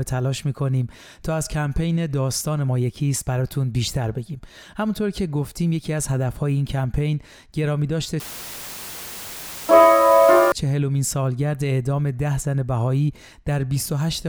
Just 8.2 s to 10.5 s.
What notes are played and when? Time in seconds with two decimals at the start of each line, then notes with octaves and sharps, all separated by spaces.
9.69 E4 C#5 D#5
10.28 F4 G4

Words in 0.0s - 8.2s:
تلاش می‌کنیم تا از کمپین داستان ما یکیست براتون بیشتر بگیم. همونطور که گفتیم یکی از هدفهای این کمپین گرامیداشت